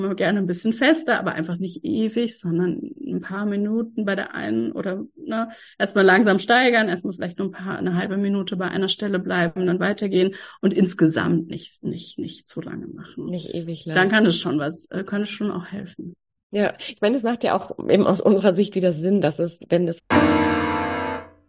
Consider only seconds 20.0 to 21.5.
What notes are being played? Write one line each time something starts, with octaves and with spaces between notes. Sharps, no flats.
G1 F2 D#3 A#3 D4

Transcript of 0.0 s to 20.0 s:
mal gerne ein bisschen fester, aber einfach nicht ewig, sondern ein paar Minuten bei der einen oder ne, erstmal langsam steigern, erstmal vielleicht nur ein paar, eine halbe Minute bei einer Stelle bleiben, dann weitergehen und insgesamt nicht, nicht, nicht zu lange machen. Nicht ewig lang. Dann kann es schon was, äh, kann es schon auch helfen. Ja, ich meine, es macht ja auch eben aus unserer Sicht wieder Sinn, dass es, wenn es